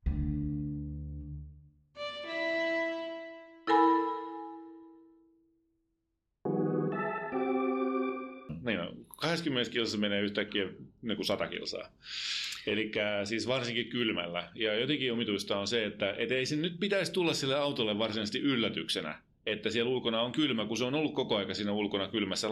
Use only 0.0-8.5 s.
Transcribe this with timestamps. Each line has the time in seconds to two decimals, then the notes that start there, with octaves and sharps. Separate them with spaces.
0.06 D2 D3
1.97 D5
2.27 E4
3.67 E4 A4 A#4 G#5 B5
6.45 D#3 F3 G3 B3 F#4 G#4
6.92 G#4 E5 A5
7.32 C4 F#4 G4 D6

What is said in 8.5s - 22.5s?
Mm. Niin on. 20 kilsassa menee yhtäkkiä niin kuin 100 kilsaa. Eli siis varsinkin kylmällä. Ja jotenkin omituista on se, että et ei se nyt pitäisi tulla sille autolle varsinaisesti yllätyksenä, että siellä ulkona on kylmä, kun se on ollut koko aika siinä ulkona kylmässä